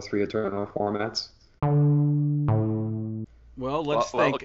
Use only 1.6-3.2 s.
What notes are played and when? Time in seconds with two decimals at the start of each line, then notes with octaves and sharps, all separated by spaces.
1.62 D3
2.48 A2